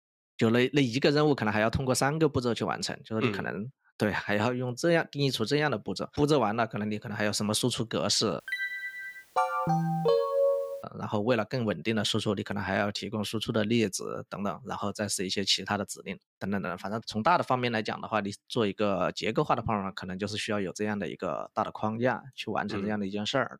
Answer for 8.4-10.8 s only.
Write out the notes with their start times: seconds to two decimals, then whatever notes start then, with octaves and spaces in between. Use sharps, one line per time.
8.48 G6 B6
9.36 C5 F#5 A5 D6 F6
9.67 E3 G5
10.05 A#4 C#5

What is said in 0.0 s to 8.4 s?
就那那一个任务可能还要通过三个步骤去完成，就是你可能。对，还要用这样定义出这样的步骤，步骤完了，可能你可能还有什么输出格式，